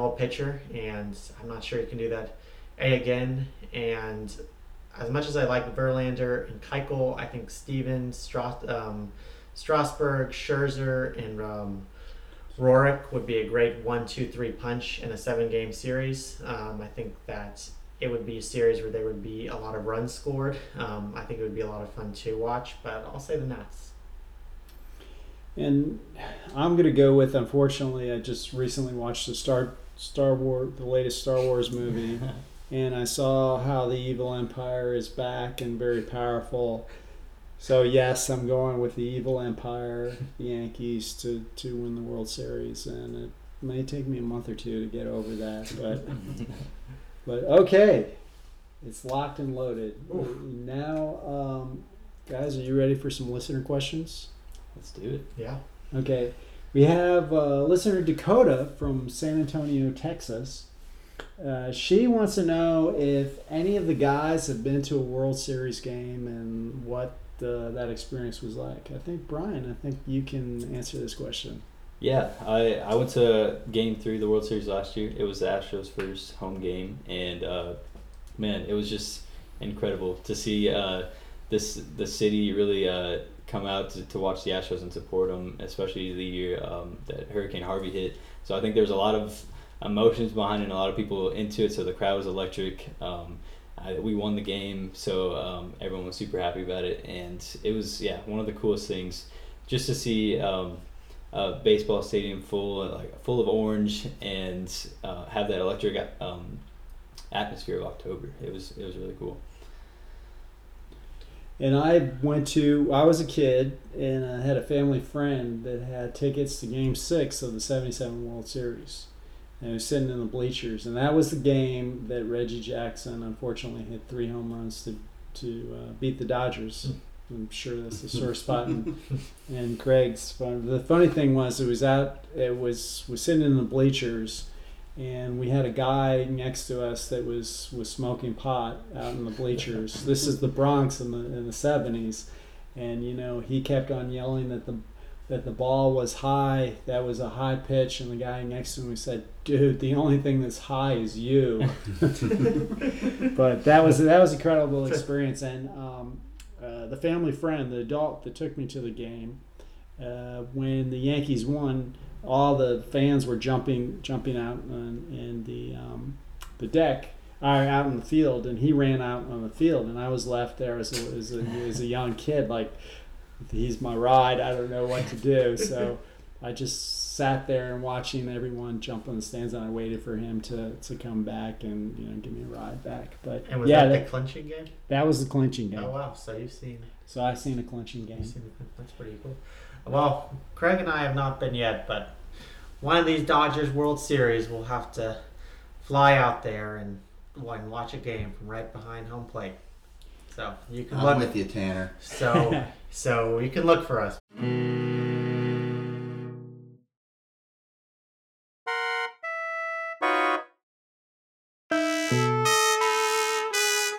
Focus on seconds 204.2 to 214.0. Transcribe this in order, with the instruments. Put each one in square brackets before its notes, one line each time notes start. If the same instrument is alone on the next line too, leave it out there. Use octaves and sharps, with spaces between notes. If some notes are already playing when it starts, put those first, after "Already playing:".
[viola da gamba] B2 D#3 G#3
[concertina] A#4 F#5 C6
E5
D#4 F4 F#4 B4 C#5 C#6
[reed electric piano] D#4 E5 G6 [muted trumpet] E4
[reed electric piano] B2 [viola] A4
[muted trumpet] D#5 [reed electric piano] D#6
[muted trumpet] D#4 [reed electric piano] B5
[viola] G#4 [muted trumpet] B4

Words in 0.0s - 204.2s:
old pitcher, and I'm not sure he can do that a again. And as much as I like Verlander and Keuchel, I think Stevens, Stras- um, Strasburg, Scherzer, and um, Roark would be a great one, two, three punch in a seven-game series. Um, I think that it would be a series where there would be a lot of runs scored. Um, I think it would be a lot of fun to watch, but I'll say the Nats. And I'm gonna go with. Unfortunately, I just recently watched the Star Star Wars, the latest Star Wars movie, and I saw how the evil empire is back and very powerful. So yes, I'm going with the evil empire, the Yankees, to to win the World Series, and it may take me a month or two to get over that, but but okay, it's locked and loaded. Now, um, guys, are you ready for some listener questions? Let's do it. Yeah. Okay, We have uh, listener Dakota from San Antonio, Texas. Uh, she wants to know if any of the guys have been to a World Series game and what that experience was like. I think Brian, I think you can answer this question. Yeah, I, I went to game three of the World Series last year. It was the Astros' first home game, and uh, man, it was just incredible to see uh, this the city really uh, come out to, to watch the Astros and support them, especially the year um, that Hurricane Harvey hit. So I think there's a lot of emotions behind it, and a lot of people into it. So the crowd was electric. Um, I, we won the game, so um, everyone was super happy about it, and it was yeah one of the coolest things just to see. Um, uh, baseball stadium full like full of orange and uh, have that electric um, atmosphere of October. It was it was really cool. And I went to I was a kid and I had a family friend that had tickets to Game Six of the '77 World Series. And I was sitting in the bleachers, and that was the game that Reggie Jackson unfortunately hit three home runs to to uh, beat the Dodgers. I'm sure that's the sore spot in, in Craig's. Fun. The funny thing was, it was out. It was was sitting in the bleachers, and we had a guy next to us that was was smoking pot out in the bleachers. this is the Bronx in the in the '70s, and you know he kept on yelling that the that the ball was high. That was a high pitch, and the guy next to me said, "Dude, the only thing that's high is you." but that was that was an incredible experience, and um, uh, the family friend, the adult that took me to the game, uh, when the Yankees won, all the fans were jumping jumping out in, in the um, the deck, or out in the field, and he ran out on the field, and I was left there as a, as a, as a young kid, like he's my ride. I don't know what to do, so I just sat there and watching everyone jump on the stands, and I waited for him to, to come back and you know give me a ride back. But And was yeah, that that, the clinching game? that was the clinching game. Oh wow! So you've seen, So I've seen a clinching game. seen that's pretty cool. Well, Craig and I have not been yet, but one of these Dodgers World Series, we'll have to fly out there and, and watch a game from right behind home plate. So you can I'm look. with you, Tanner. So so you can look for us